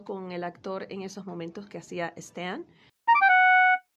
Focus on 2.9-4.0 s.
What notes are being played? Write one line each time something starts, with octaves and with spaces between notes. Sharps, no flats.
A#5
D6
G5
F#5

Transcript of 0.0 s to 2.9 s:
con el actor en esos momentos que hacía Stan,